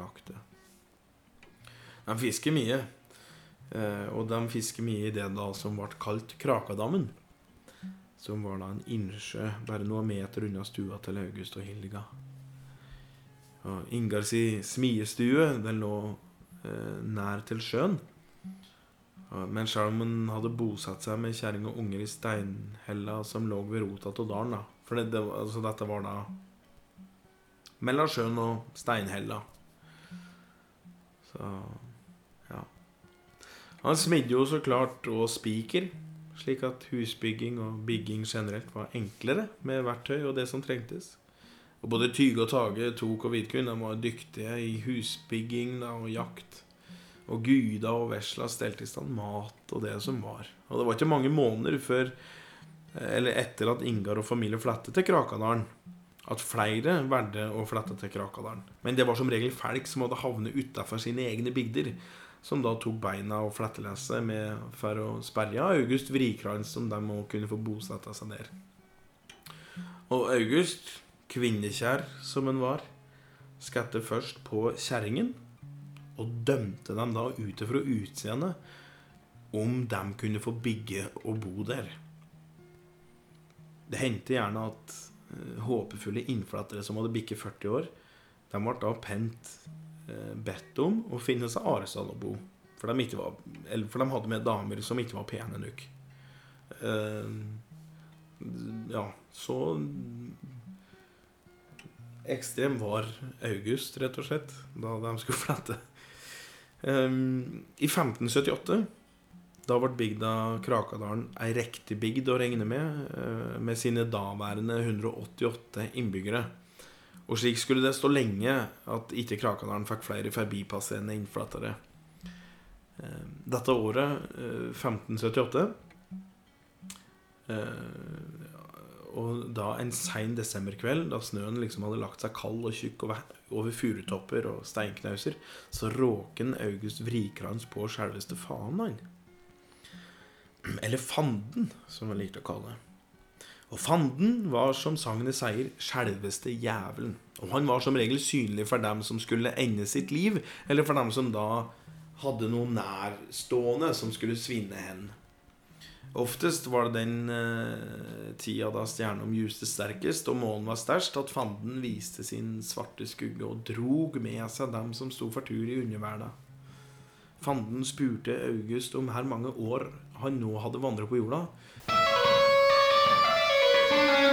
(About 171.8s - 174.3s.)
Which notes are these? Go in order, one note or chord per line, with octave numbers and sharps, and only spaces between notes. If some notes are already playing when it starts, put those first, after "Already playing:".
E5
C#5
B4
C#5
D5
C#5
D5
D5
E5
D5
C#5
B4
C#5
D4
C#4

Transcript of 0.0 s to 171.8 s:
jakte. De fisker mye, eh, og de fisker mye i det da som ble kalt Krakadammen. Som var da en innsjø bare noen meter unna stua til August og Hilga. Og Ingar si smiestue den lå eh, nær til sjøen. Men selv om hun hadde bosatt seg med kjerring og unger i steinhella som lå ved rota av dalen da. For det, det, altså dette var da mellom sjøen og steinhella. Så ja. Han smidde jo så klart og spiker, slik at husbygging og bygging generelt var enklere med verktøy og det som trengtes. Og både Tyge og Tage, Tok og Vidkun, var dyktige i husbygging da, og jakt. Og guda og Vesla stelte i stand mat og det som var. Og det var ikke mange måneder før Eller etter at Ingar og familie flettet til Krakadalen, at flere valgte å flette til Krakadalen. Men det var som regel folk som hadde havnet utafor sine egne bygder, som da tok beina og flettelesset med for å sperre August Vrikrans, som de òg kunne få bosette seg der. Og August, kvinnekjær som han var, skatte først på kjerringen og dømte dem da ut ifra utseendet om de kunne få bygge og bo der. Det hendte gjerne at uh, håpefulle innflattere som hadde bikket 40 år, de ble da pent uh, bedt om å finne seg aresal å bo. For de, var, for de, hadde med damer som ikke var pene nok. Uh, ja, så ekstrem var August, rett og slett, da de skulle flette. Um, I 1578 da ble bygda Krakadalen ei riktig bygd å regne med, uh, med sine daværende 188 innbyggere. Og slik skulle det stå lenge at ikke Krakadalen fikk flere forbipasserende innflyttere. Uh, dette året, uh, 1578 og da en sein desemberkveld, da snøen liksom hadde lagt seg kald og tjukk over, furutopper og steinknauser, så råken August Vrikrans på selveste faen. Eller fanden, som han likte å kalle det. Og fanden var, som sagnet sier, selveste jævelen. Og han var som regel synlig for dem som skulle ende sitt liv, eller for dem som da hadde noe nærstående som skulle svinne hen. Oftest var det den uh, tida da stjernen justes sterkest og månen var størst, at fanden viste sin svarte skugge og drog med seg dem som sto for tur i underverden. Fanden spurte August om her mange år han nå hadde vandret på jorda,